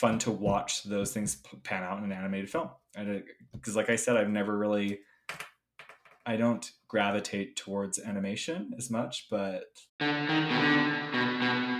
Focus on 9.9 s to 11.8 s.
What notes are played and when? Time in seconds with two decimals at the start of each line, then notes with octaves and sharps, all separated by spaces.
10.01 D3
10.29 D#3
10.51 B2
10.57 D3
11.14 B2
11.42 B2